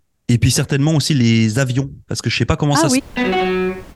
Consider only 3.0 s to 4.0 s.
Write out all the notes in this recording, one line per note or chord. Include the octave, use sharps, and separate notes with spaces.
B3
F#3
F#4
F#3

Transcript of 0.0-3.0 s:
Et puis certainement aussi les avions, parce que je sais pas comment ah ça oui,